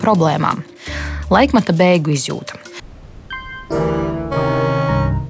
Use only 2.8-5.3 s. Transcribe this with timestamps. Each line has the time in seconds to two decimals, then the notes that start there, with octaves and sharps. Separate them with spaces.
3.30 C6 G6
3.70 D2 E3 G3 E4 A#4
4.31 C3 D#3 C#4
4.89 C2 G2 A#5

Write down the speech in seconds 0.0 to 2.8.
problēmām. Laikmata beigu izjūta.